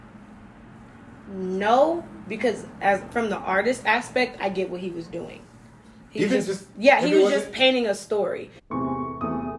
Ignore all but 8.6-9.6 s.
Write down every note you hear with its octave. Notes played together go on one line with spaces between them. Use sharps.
E2 C3 E3 A3 C#6
E2 C3 E3 A3 D#6